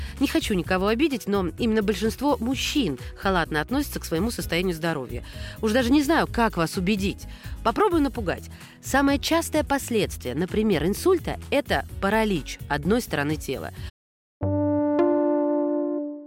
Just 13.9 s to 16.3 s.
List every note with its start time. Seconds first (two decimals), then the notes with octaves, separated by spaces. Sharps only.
14.43 G2 D4
14.99 F4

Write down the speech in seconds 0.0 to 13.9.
Не хочу никого обидеть, но именно большинство мужчин халатно относятся к своему состоянию здоровья. Уж даже не знаю, как вас убедить. Попробую напугать. Самое частое последствие, например, инсульта– это паралич одной стороны тела.